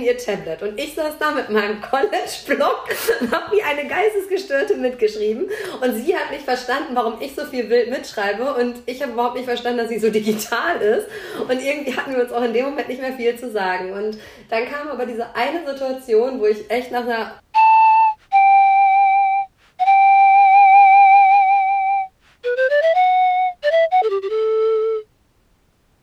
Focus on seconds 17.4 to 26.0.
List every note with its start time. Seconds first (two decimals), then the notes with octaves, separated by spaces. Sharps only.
17.55 A5
18.32 G5
19.79 F#5
19.86 G5
22.44 B4
22.56 C5
22.70 D5
22.82 E5
22.95 F#5
23.63 D5
23.71 E5
23.91 F#5
24.03 A4
24.10 G4
24.22 G4
24.30 A4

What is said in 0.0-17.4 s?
ihr Tablet. Und ich saß da mit meinem College-Blog und habe wie eine Geistesgestörte mitgeschrieben. Und sie hat nicht verstanden, warum ich so viel wild mitschreibe. Und ich habe überhaupt nicht verstanden, dass sie so digital ist. Und irgendwie hatten wir uns auch in dem Moment nicht mehr viel zu sagen. Und dann kam aber diese eine Situation, wo ich echt nach einer...